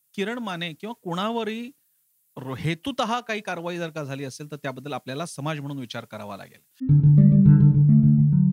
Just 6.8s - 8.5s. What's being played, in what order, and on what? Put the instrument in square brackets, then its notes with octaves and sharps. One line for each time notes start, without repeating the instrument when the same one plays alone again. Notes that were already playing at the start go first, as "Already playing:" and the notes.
Already playing: [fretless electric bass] C4
D3
D3
G3
G3
D3
D3
D3
A3
D3
D3
F#3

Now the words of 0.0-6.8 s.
किरण माने किंवा कुणावरही हेतुत काही कारवाई जर का झाली असेल तर त्याबद्दल आपल्याला समाज म्हणून विचार करावा लागेल.